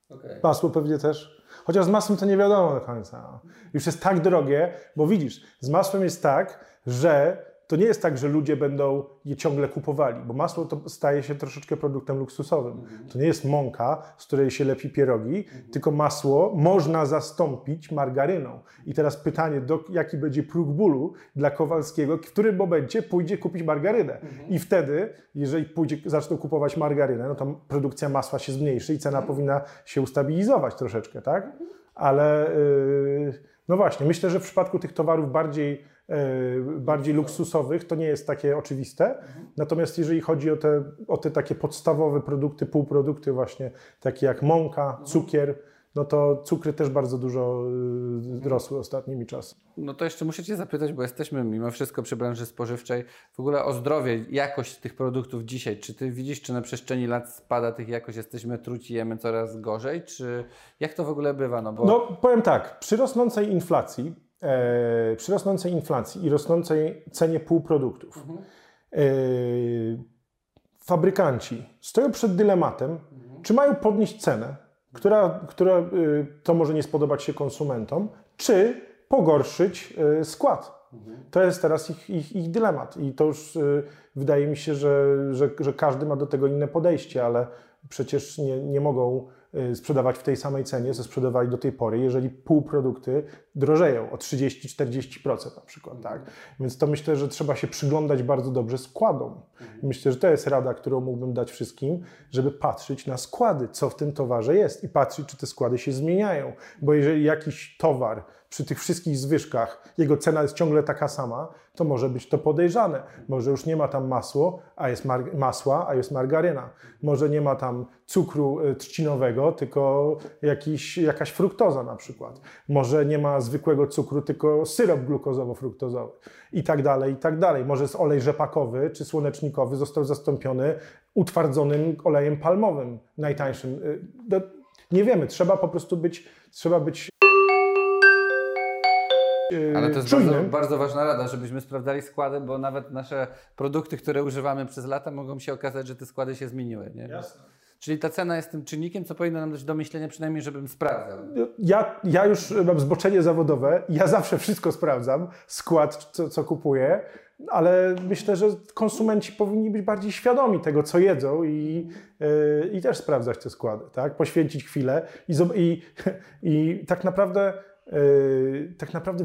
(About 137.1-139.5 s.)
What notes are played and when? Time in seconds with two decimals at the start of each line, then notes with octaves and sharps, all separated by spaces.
137.22 G4
137.49 F#5
137.76 G4
138.02 G4 G6
138.30 C5
138.56 F#5
138.84 F#5
139.10 C5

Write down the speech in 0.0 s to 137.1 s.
Okay. Masło pewnie też. Chociaż z masłem to nie wiadomo do końca. Już jest tak drogie, bo widzisz, z masłem jest tak, że to nie jest tak, że ludzie będą je ciągle kupowali, bo masło to staje się troszeczkę produktem luksusowym. To nie jest mąka, z której się lepi pierogi, tylko masło można zastąpić margaryną. I teraz pytanie, do, jaki będzie próg bólu dla Kowalskiego, w którym momencie pójdzie kupić margarynę. I wtedy, jeżeli pójdzie, zaczną kupować margarynę, no to produkcja masła się zmniejszy i cena powinna się ustabilizować troszeczkę, tak? Ale yy, no właśnie, myślę, że w przypadku tych towarów bardziej bardziej luksusowych, to nie jest takie oczywiste. Natomiast jeżeli chodzi o te, o te takie podstawowe produkty, półprodukty właśnie, takie jak mąka, cukier, no to cukry też bardzo dużo y, rosły ostatnimi czasy. No to jeszcze muszę Cię zapytać, bo jesteśmy mimo wszystko przy branży spożywczej, w ogóle o zdrowie, jakość tych produktów dzisiaj. Czy Ty widzisz, czy na przestrzeni lat spada tych jakość, jesteśmy truci, jemy coraz gorzej, czy jak to w ogóle bywa? No, bo... no powiem tak, przy rosnącej inflacji e, przy rosnącej inflacji i rosnącej cenie półproduktów mhm. e, fabrykanci stoją przed dylematem, mhm. czy mają podnieść cenę, która, która e, to może nie spodobać się konsumentom, czy pogorszyć e, skład. Mhm. To jest teraz ich, ich, ich, dylemat i to już y, wydaje mi się, że, że, że, każdy ma do tego inne podejście, ale przecież nie, nie mogą sprzedawać w tej samej cenie, co sprzedawali do tej pory, jeżeli półprodukty drożeją o 30-40% na przykład, tak? Więc to myślę, że trzeba się przyglądać bardzo dobrze składom. Myślę, że to jest rada, którą mógłbym dać wszystkim, żeby patrzeć na składy, co w tym towarze jest i patrzeć, czy te składy się zmieniają. Bo jeżeli jakiś towar przy tych wszystkich zwyżkach, jego cena jest ciągle taka sama, to może być to podejrzane. Może już nie ma tam masło, a jest masła, a jest margaryna. Może nie ma tam cukru y, trzcinowego, tylko jakiś, jakaś fruktoza na przykład. Może nie ma zwykłego cukru, tylko syrop glukozowo-fruktozowy i tak dalej, i tak dalej. Może jest olej rzepakowy czy słonecznikowy został zastąpiony utwardzonym olejem palmowym, najtańszym. Nie wiemy, trzeba po prostu być, trzeba być